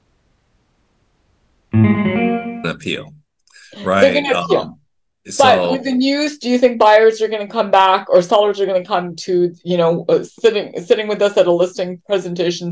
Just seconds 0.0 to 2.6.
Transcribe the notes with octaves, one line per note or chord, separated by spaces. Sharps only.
A2
G#3
G#3
F#3
A#3